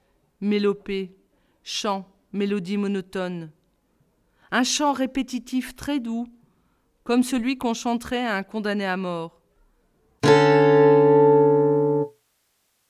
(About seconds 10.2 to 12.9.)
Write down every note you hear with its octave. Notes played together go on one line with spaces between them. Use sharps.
D3 C#4 A4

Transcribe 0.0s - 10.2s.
Mélopée, chant, mélodie monotone. Un chant répétitif très doux, comme celui qu'on chanterait à un condamné à mort.